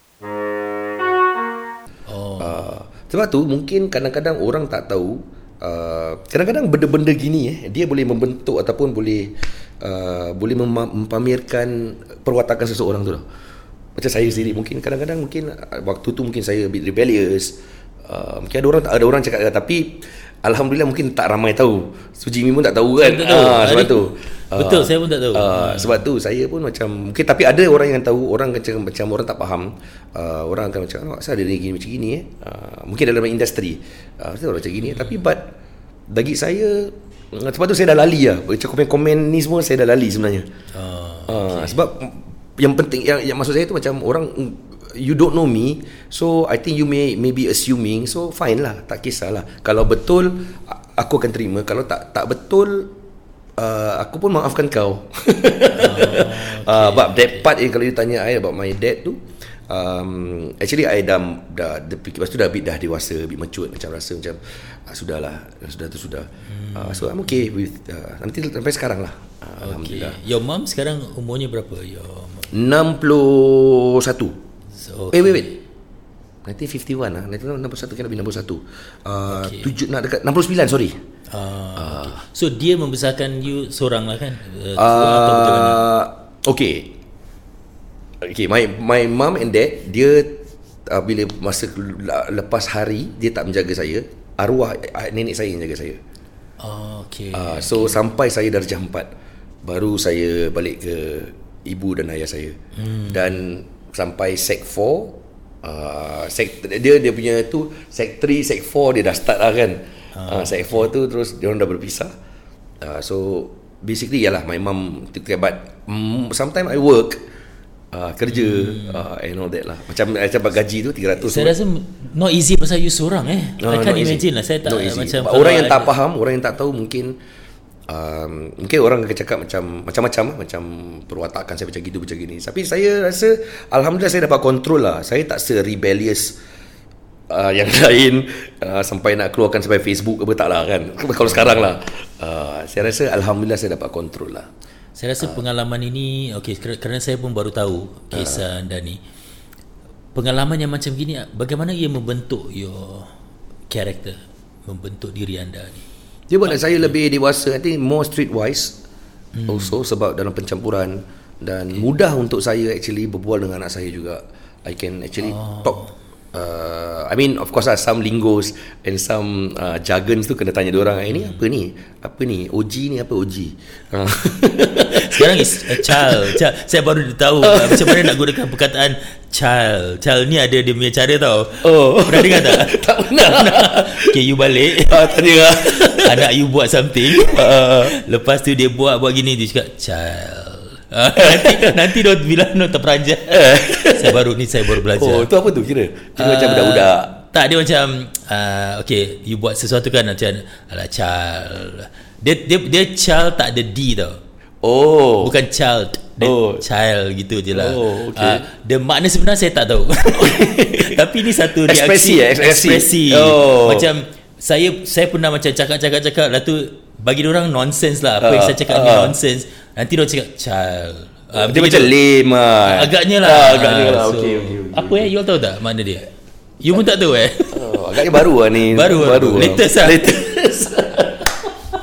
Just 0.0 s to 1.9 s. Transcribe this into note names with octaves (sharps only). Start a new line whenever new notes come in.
G#2
F#4
A#3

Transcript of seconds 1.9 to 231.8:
Oh. uh, Sebab tu mungkin kadang-kadang orang tak tahu uh, Kadang-kadang benda-benda gini eh Dia boleh membentuk Ataupun boleh uh, Boleh mema- mempamerkan Perwatakan seseorang tu lah Macam saya sendiri Mungkin kadang-kadang mungkin uh, Waktu tu mungkin saya a bit rebellious. Uh, Mungkin ada orang ada orang cakap Tapi Alhamdulillah mungkin tak ramai tahu. So Jimmy pun tak tahu kan? Saya tak tahu. Ah, Sebab Hari- tu. Betul, saya pun tak tahu. Uh, sebab tu saya pun macam mungkin tapi ada orang yang tahu orang macam macam orang tak faham. Uh, orang akan macam oh, asal dia ni gini macam gini eh. Uh, mungkin dalam industri. Uh, orang macam gini hmm. tapi but bagi saya mm, sebab tu saya dah lali lah. Macam komen-komen ni semua saya dah lali sebenarnya. Oh, uh, sebab yang penting yang, yang maksud saya tu macam orang mm, you don't know me so I think you may maybe assuming so fine lah tak kisahlah kalau betul aku akan terima kalau tak tak betul uh, aku pun maafkan kau okay. uh, but that part eh, kalau you tanya I about my dad tu um, actually I dah dah, dah lepas tu dah bit dah dewasa bit mature macam rasa macam ah, sudahlah sudah tu sudah hmm. uh, so I'm okay with uh, nanti sampai sekarang lah uh, Alhamdulillah okay. Your mom sekarang umurnya berapa? Your mom? 61 So, Eh wait wait 1951 lah 1961 kena lebih 61 uh, Okay. okay. nak dekat 69 sorry uh, okay. So dia membesarkan you seorang lah kan? Uh, uh, Okay Okay my my mom and dad Dia uh, Bila masa le- lepas hari Dia tak menjaga saya Arwah uh, nenek saya yang jaga saya Oh, okay. uh, So sampai saya darjah 4 Baru saya balik ke Ibu dan ayah saya hmm. Dan Sampai sec 4 Uh, sec, dia dia punya tu sec 3 sec 4 dia dah start lah kan uh, sec 4 tu terus dia orang dah berpisah uh, so basically yalah my mum but mm, sometimes I work uh, kerja hmm. uh, and all that lah macam macam gaji tu 300 Saya rasa not easy pasal you seorang eh. Ah, I can't not easy. imagine lah. Saya tak macam orang yang tak faham orang yang tak tahu mungkin um, mungkin orang akan cakap macam macam-macam lah, macam perwatakan saya macam gitu macam gini. Tapi saya rasa alhamdulillah saya dapat kontrol lah. Saya tak se-rebellious uh, yang lain uh, sampai nak keluarkan sampai Facebook ke tak lah kan. Kalau sekarang lah. Uh, saya rasa alhamdulillah saya dapat kontrol lah. Saya rasa pengalaman ini okey ker- kerana saya pun baru tahu kisah anda ni. Pengalaman yang macam gini bagaimana ia membentuk your character, membentuk diri anda ni. Dia buat saya lebih dewasa I think more streetwise hmm. Also sebab dalam pencampuran Dan okay. mudah untuk saya actually berbual dengan anak saya juga I can actually oh. talk uh, I mean of course lah some lingos And some uh, jargons tu kena tanya orang Eh ni apa ni? Apa ni? OG ni apa OG? Uh. Sekarang is a child. child. Saya baru tahu uh, macam mana nak gunakan perkataan child. Child ni ada dia punya cara tau. Oh. Pernah dengar tak? tak pernah Okay, you balik. uh, Tanya lah Anak you buat something. Lepas tu dia buat buat gini dia cakap child. Ah, nanti nanti dia bilang no terperanjat. Saya baru ni saya baru belajar. Oh tu apa tu kira? Kira macam Ah, budak-budak Tak dia macam uh, okay you buat sesuatu kan macam ala child. Dia dia dia child tak ada d tau. Oh Bukan child dia Oh. Child gitu je lah Oh, okay. Ah, The makna sebenar saya tak tahu Tapi ni satu reaksi Ekspresi, eh, ekspresi. ekspresi. Oh. Macam Saya saya pernah macam cakap-cakap-cakap Lepas tu Bagi orang nonsense lah Apa yang Ah, saya cakap ni ah. nonsense Nanti dia cakap Child Ah, Dia macam lame lah Agaknya lah ah, Agaknya lah Ah, okay, okay, okay. Apa eh You all tahu tak makna dia You pun tak tahu eh oh, Agaknya baru lah ni Baru lah. baru Latest lah. Latest